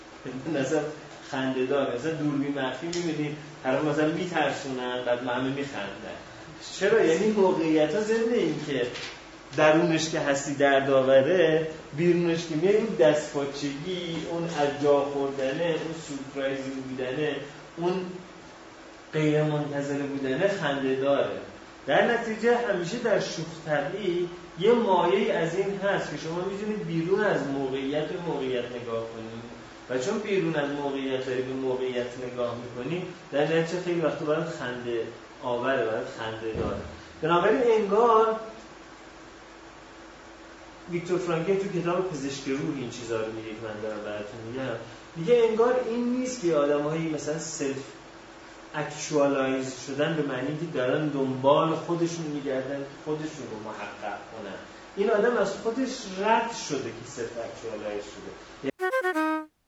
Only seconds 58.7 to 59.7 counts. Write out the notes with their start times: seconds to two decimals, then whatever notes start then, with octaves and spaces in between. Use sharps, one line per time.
58.80 F#4
58.91 C5
59.03 F#4
59.14 D#4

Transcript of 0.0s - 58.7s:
نظر خنده دار مثلا دوربین مخفی می‌بینی طرف مثلا میترسونن بعد همه میخندن. چرا؟ یعنی موقعیت ها ضمن این که درونش که هستی در داوره بیرونش که میای اون دستپاچگی اون از جا خوردنه اون سورپرایزی بودنه اون غیر منتظره بودنه خنده داره در نتیجه همیشه در شوخ یه مایه از این هست که شما می‌تونید بیرون از موقعیت به موقعیت نگاه کنید و چون بیرون از موقعیت داری به موقعیت نگاه می‌کنی در نتیجه خیلی وقت برای خنده آوره برای خنده داره. بنابراین انگار ویکتور فرانکل تو کتاب پزشک روح این چیزها رو میگه که من دارم براتون میگم. میگه انگار این نیست که آدمهایی مثلا self-actualize شدن به معنی که دارن دنبال خودشون میگردن خودشون رو محقق کنن. این آدم از خودش رد شده که self-actualize شده.